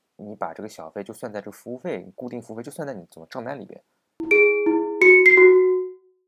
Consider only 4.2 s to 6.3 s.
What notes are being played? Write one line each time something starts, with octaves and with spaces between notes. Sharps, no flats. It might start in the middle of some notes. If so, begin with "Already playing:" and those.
Already playing: E4
G#4 D7
E4
F#4 C#7
C7
F#4